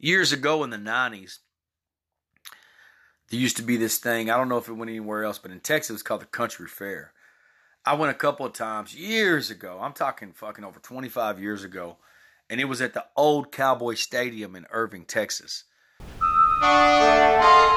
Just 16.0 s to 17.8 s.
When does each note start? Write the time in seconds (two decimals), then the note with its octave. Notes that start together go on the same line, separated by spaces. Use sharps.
16.21 D#6 E6
16.62 D4 F#5 C#6
17.00 A3 A4
17.41 G#4 D#5 F5 C6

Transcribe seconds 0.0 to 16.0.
Years ago in the 90s, there used to be this thing, I don't know if it went anywhere else, but in Texas it was called the Country Fair. I went a couple of times years ago. I'm talking fucking over 25 years ago. And it was at the old Cowboy Stadium in Irving, Texas.